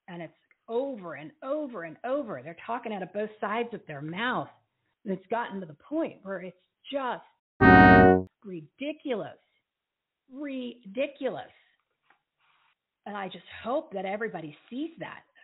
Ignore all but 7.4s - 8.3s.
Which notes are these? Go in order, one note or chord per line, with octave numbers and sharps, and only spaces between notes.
C2 F#2 A2 C3 D#4 F#4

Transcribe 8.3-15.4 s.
ridiculous. Ridiculous. And I just hope that everybody sees that.